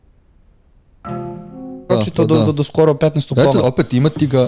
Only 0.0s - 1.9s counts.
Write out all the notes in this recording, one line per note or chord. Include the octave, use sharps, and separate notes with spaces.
D#2 C3 E3 F3 G#3
C4 F#4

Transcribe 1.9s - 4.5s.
pročitao pa do, da. do, do skoro 15. kola. Eto, opet imati ga,